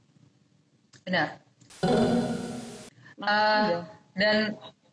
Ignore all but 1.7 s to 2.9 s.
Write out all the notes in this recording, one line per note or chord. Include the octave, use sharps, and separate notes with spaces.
B2 F#3 G#3 A#3 B3